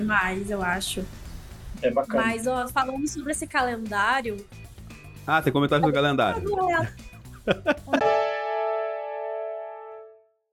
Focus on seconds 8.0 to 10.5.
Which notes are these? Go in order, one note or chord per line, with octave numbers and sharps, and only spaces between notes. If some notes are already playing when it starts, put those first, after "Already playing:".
A4 D5 E5 G#5 A5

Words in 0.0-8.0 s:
mais, eu acho. é bacana. Mas, ó, falando sobre esse calendário, Ah, tem comentário do calendário. um